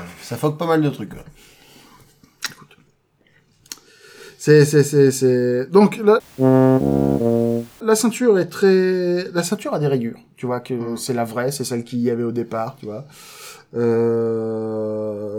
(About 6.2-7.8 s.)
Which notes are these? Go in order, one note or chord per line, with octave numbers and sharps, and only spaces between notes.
C3
C#2
A#2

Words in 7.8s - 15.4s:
la ceinture est très la ceinture a des rayures. Tu vois que Mm. c'est la vraie, c'est celle qu'il y avait au départ, tu vois. Euh,